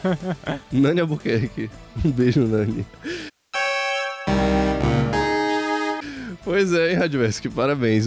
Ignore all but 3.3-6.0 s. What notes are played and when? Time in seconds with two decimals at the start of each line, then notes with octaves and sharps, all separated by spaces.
3.54 C#5 G5 E6
4.27 C2 D#3 G3
4.80 C#2 A#2
5.13 D#4 G#4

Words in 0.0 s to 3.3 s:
Nani Albuquerque. Um beijo, Nani.